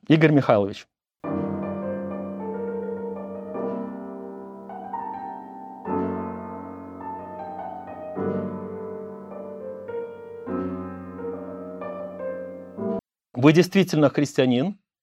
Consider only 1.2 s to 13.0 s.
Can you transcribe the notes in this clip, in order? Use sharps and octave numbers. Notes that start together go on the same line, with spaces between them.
G1 F#2 D#3 D5
D#5
D5
C5
D5
A4
A#4
A#4
A#4
A#4
D5
D#5
D#5
C2 C3 G3 A#3 D5
F#5
G5
A#5
A5
G5
F#1 F#2 F#3 A3 A5
A5
D#5
G5
F#5
D#5
G2 D3 F#3 A#3 D4 D#5
D5
C5
A#4
F#2 F#3 C4
A#4
D5
D#5
D5
D5
C5
A2 G3 A#3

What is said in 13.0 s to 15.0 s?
вы действительно христианин,